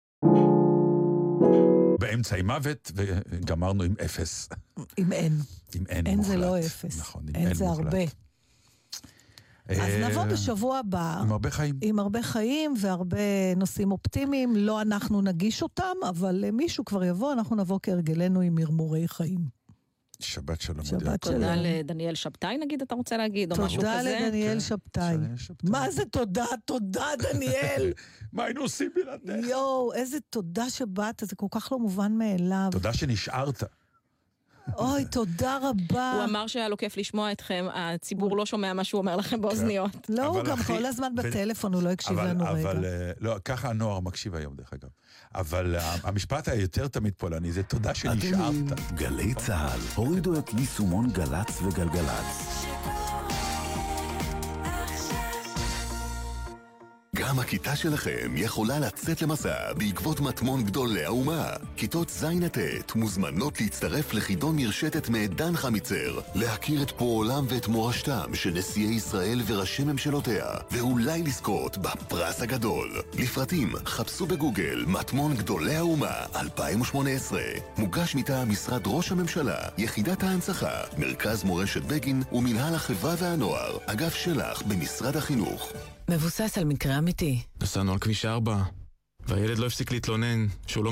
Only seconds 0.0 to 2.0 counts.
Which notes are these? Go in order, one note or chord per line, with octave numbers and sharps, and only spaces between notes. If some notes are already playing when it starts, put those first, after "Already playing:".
D3 F3 G#3
F#3 B3 E4 G#4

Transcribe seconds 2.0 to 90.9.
באמצע עם מוות וגמרנו עם אפס. אם אין. עם אין אין מוחלט. זה לא אפס. נכון, עם אין אין זה מוחלט. הרבה. אז אה, נבוא בשבוע הבא. עם הרבה חיים. עם הרבה חיים והרבה נושאים אופטימיים. לא אנחנו נגיש אותם, אבל אה, מישהו כבר יבוא, אנחנו נבוא כהרגלנו עם מרמורי חיים. שבת שלום. שבת. שלום. תודה לדניאל שבתאי נגיד, אתה רוצה להגיד, או משהו תודה כזה? לדניאל כן, שבתאי. מה זה תודה? תודה, דניאל. מה היינו עושים בלעדיך? יואו, איזה תודה שבאת, זה כל כך לא מובן מאליו. תודה שנשארת. אוי, תודה רבה. הוא אמר שהיה לו כיף לשמוע אתכם, הציבור לא שומע מה שהוא אומר לכם באוזניות. לא, הוא אבל גם כל הזמן בטלפון, הוא לא הקשיב אבל, לנו אבל, רגע. אה, לא, ככה הנוער מקשיב היום, דרך אגב. אבל אה, המשפט היותר תמיד פולני זה תודה שנשארת. גלי צה"ל. הורידו את יישומון גל"צ וגלגלצ. גם הכיתה שלכם יכולה לצאת למסע בעקבות מטמון גדולי האומה. כיתות ז' עד ט' מוזמנות להצטרף לחידון מרשתת מאת דן חמיצר, להכיר את פועלם ואת מורשתם של נשיאי ישראל וראשי ממשלותיה, ואולי לזכות בפרס הגדול. לפרטים חפשו בגוגל מטמון גדולי האומה 2018. מוגש מטעם משרד ראש הממשלה, יחידת ההנצחה, מרכז מורשת בגין ומינהל החברה והנוער, אגף שלח במשרד החינוך. מבוסס על מקרה אמיתי. נסענו על כביש 4, והילד לא הפסיק להתלונן שהוא לא